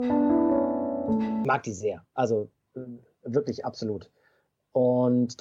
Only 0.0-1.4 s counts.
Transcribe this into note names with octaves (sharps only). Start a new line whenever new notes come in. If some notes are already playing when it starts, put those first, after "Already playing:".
Already playing: B3
D4
E4
C#4
A3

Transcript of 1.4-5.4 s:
mag die sehr. Also äh, wirklich absolut. Und